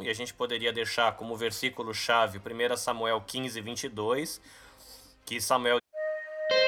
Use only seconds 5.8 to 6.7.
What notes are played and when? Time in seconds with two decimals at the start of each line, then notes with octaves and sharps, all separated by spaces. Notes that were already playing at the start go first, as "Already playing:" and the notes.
5.95 D#5
6.51 C5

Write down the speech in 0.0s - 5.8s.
e a gente poderia deixar como versículo-chave 1 Samuel 15, 22, que Samuel